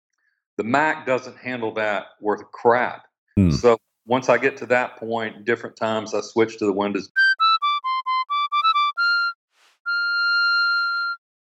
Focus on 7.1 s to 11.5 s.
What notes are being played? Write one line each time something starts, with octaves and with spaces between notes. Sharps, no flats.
G6
E6
D6
C6
C6
D6
D6
E6
D6
F6
F6